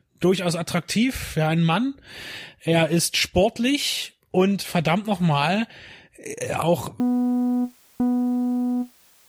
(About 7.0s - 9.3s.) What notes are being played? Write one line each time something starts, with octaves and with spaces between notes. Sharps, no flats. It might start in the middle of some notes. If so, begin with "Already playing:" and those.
Already playing: B3
B3